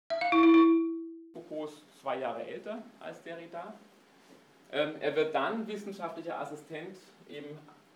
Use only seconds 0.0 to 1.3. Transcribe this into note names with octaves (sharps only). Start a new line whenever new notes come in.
E5
F5
E4
E4
E4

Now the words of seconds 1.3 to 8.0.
Foucault ist zwei Jahre älter als Derrida. Ähm, er wird dann wissenschaftlicher Assistent eben